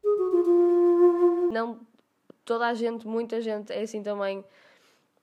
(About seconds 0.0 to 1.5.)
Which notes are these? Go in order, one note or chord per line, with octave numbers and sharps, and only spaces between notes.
G#4
F#4
F4
F4